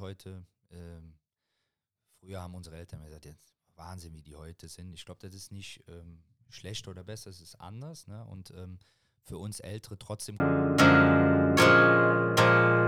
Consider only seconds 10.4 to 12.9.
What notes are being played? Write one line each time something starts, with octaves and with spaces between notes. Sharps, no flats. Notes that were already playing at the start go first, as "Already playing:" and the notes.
Already playing: F#2 D3 F3 G#3
F#2 D3 F3 G#3
A#2 F3 G#3 C#5
A#2 F3 G#3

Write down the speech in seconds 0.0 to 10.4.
heute, ähm, früher haben unsere Eltern mir gesagt, jetzt Wahnsinn, wie die heute sind. Ich glaube, das ist nicht ähm, schlecht oder besser, es ist anders. Ne? Und ähm, für uns Ältere trotzdem